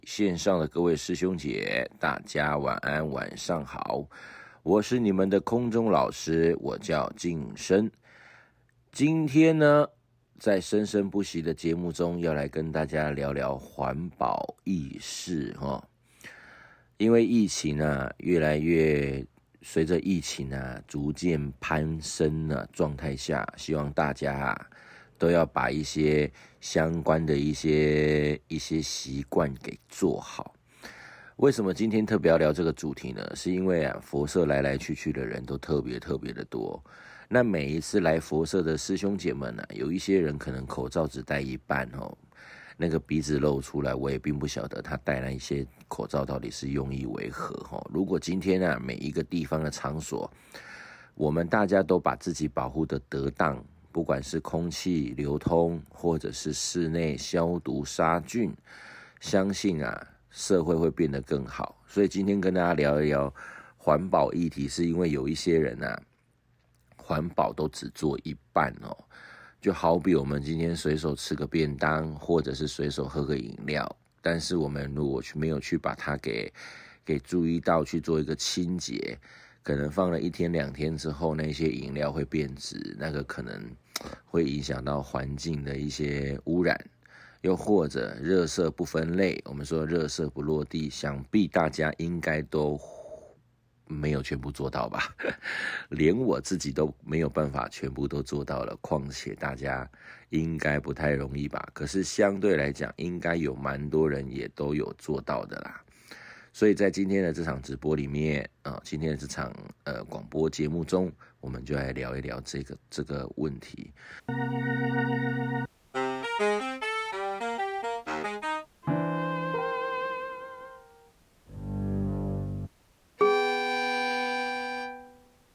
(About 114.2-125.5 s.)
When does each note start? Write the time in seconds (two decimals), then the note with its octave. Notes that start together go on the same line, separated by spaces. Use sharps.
114.28 C3 A#3 F#5 A#5
115.95 C3
116.23 A#4
116.39 G#3
116.60 C4
116.81 A4
117.12 G3
117.40 A#3
117.58 G4
117.83 A#3
118.06 D#2
118.24 G#3
118.42 D#4
118.87 E3 D4 C5
119.54 A#4 G5
121.47 G1 G2
123.21 B3 G#4 G5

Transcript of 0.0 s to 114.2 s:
线上的各位师兄姐，大家晚安，晚上好。我是你们的空中老师，我叫静生。今天呢，在《生生不息》的节目中，要来跟大家聊聊环保意识哈。因为疫情呢，越来越随着疫情啊逐渐攀升的状态下，希望大家。都要把一些相关的一些一些习惯给做好。为什么今天特别要聊这个主题呢？是因为啊，佛社来来去去的人都特别特别的多。那每一次来佛社的师兄姐们呢，有一些人可能口罩只戴一半哦，那个鼻子露出来，我也并不晓得他戴那一些口罩到底是用意为何哈。如果今天啊，每一个地方的场所，我们大家都把自己保护的得当。不管是空气流通，或者是室内消毒杀菌，相信啊，社会会变得更好。所以今天跟大家聊一聊环保议题，是因为有一些人啊，环保都只做一半哦。就好比我们今天随手吃个便当，或者是随手喝个饮料，但是我们如果去没有去把它给给注意到去做一个清洁。可能放了一天两天之后，那些饮料会变质，那个可能会影响到环境的一些污染，又或者热色不分类，我们说热色不落地，想必大家应该都没有全部做到吧？连我自己都没有办法全部都做到了，况且大家应该不太容易吧？可是相对来讲，应该有蛮多人也都有做到的啦。所以在今天的这场直播里面啊，今天的这场呃广播节目中，我们就来聊一聊这个这个问题。